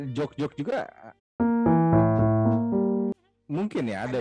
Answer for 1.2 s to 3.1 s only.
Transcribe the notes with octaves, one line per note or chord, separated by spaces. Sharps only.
A#3
E3
A2
A2
A#3
G3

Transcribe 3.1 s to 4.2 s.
mungkin ya ada,